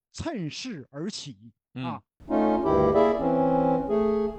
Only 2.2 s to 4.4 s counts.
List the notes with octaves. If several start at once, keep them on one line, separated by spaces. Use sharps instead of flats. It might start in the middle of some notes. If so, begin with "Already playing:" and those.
A3 C#4 D#4 F4
D2 G2 D#3 E4 G4
A#3 E4 G#4 D5 E5
E3 C4 C#4
A3 G#4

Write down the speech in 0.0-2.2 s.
趁势而起啊，